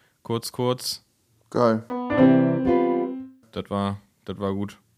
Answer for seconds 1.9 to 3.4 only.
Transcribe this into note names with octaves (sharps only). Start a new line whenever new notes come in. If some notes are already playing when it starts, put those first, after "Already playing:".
Already playing: B3
D4
C3 E3 G3 C4
G3 B3 F4 B4